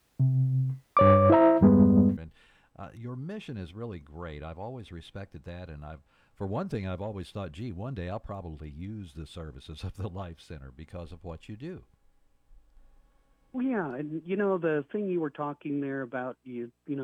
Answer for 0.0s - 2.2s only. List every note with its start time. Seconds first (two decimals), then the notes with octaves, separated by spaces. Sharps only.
0.20 C3
0.97 G2 C#5 D6
1.30 E4 C5 E5 A#5
1.61 E2 G2 G3 G#3 B3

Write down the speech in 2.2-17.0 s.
And uh, your mission is really great. I've always respected that, and I've, for one thing, I've always thought, gee, one day I'll probably use the services of the Life Center because of what you do. Well, yeah, and you know the thing you were talking there about you you know